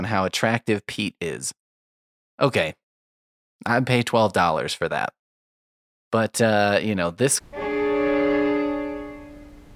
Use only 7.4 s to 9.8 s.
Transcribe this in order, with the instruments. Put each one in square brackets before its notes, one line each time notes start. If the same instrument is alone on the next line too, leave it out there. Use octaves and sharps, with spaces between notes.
[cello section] D4 G#4 C#5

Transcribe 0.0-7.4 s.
how attractive Pete is. Okay, I'd pay $12 for that. But, uh, you know, this